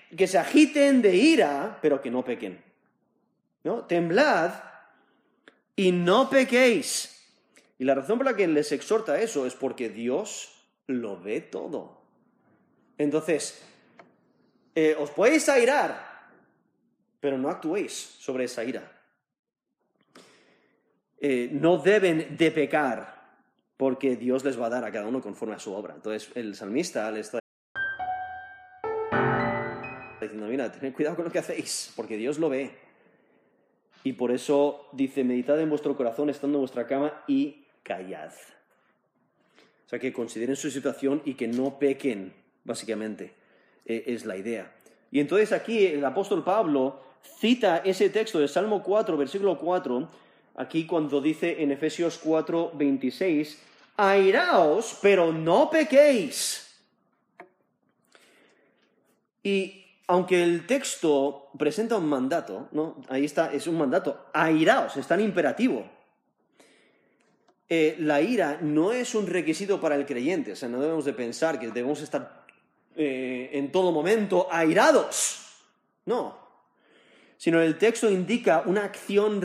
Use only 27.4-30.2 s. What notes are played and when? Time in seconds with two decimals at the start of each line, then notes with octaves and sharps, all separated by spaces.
27.76 G6
27.99 F#5
28.84 A4
29.12 A#1 C3 F3 A4 F#6
29.40 B6
29.83 D#7